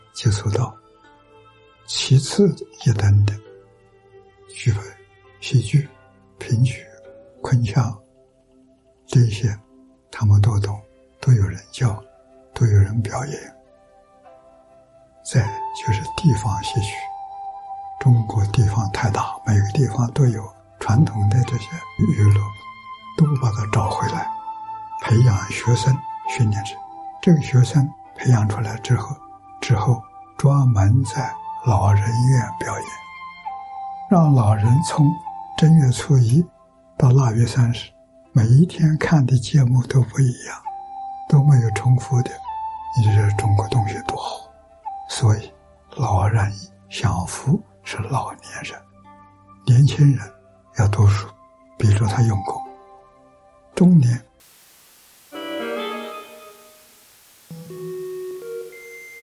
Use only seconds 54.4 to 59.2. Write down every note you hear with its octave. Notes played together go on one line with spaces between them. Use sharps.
G2 F#3 D4 E4
G3 A#3
G#4 A4
D#5
E3
F#4
A#4
C7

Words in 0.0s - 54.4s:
接触到。其次一等的剧本、戏剧、评剧、昆腔这些，他们都懂，都有人教，都有人表演。再就是地方戏曲，中国地方太大，每个地方都有传统的这些娱乐，都把它找回来，培养学生，训练者。这个学生培养出来之后，之后专门在老人院表演，让老人从正月初一到腊月三十，每一天看的节目都不一样，都没有重复的。你这中国东西多好！所以老人享福是老年人，年轻人要读书，比如他用功，中年